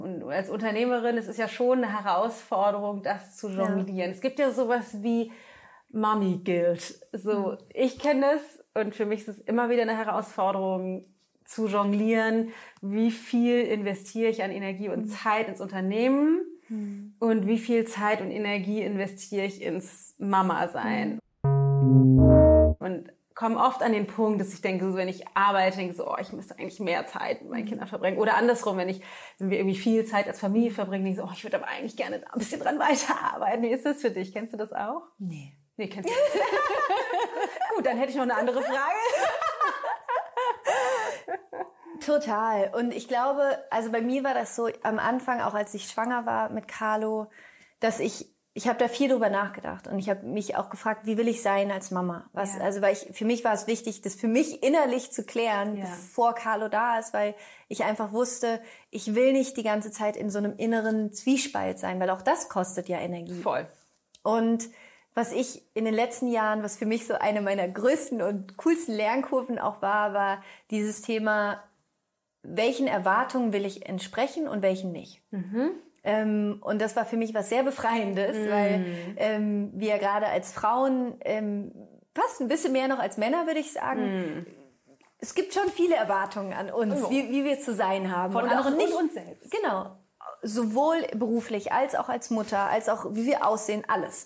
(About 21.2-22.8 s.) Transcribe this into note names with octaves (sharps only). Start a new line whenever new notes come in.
C#3
C3
D#2 D#4 A4 D#5